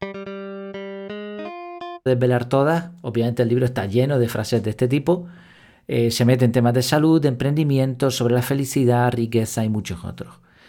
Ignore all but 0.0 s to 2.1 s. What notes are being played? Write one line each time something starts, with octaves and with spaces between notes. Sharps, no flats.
G3
G3
G3
G3
G#3
D#4
F4
F4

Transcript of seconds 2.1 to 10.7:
desvelar todas. Obviamente el libro está lleno de frases de este tipo. Eh, se mete en temas de salud, de emprendimiento, sobre la felicidad, riqueza y muchos otros.